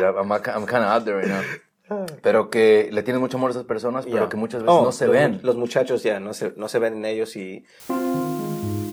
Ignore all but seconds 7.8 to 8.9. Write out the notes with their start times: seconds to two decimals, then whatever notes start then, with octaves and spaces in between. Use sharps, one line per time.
7.89 C4 F4
8.14 D#3
8.39 G#3
8.63 G#2